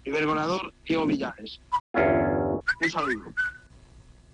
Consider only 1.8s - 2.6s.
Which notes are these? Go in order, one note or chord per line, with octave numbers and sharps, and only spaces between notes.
G1 E2 C#4 E4 F4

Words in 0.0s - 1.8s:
Primer goleador, Diego Villares.